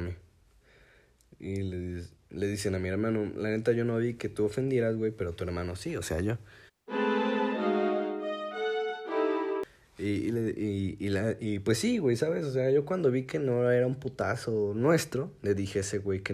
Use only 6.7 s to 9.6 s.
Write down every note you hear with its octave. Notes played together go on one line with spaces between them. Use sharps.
G#3 A3 C4 G#4 B4 A5
G#3 D#4 F#4 D#5 F5
D#5
A4 F#5
D#4 E4 G4 A4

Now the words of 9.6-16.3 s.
Y, y, y, la, y pues sí, güey, ¿sabes? O sea, yo cuando vi que no era un putazo nuestro, le dije a ese güey que